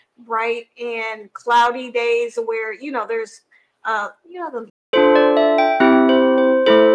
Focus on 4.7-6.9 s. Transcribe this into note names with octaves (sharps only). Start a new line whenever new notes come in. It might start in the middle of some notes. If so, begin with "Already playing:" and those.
D4 F4 A4 C5
D5
E5
G5
C4 E4 G4 E5
C5
C5
A3 E4 A4 C5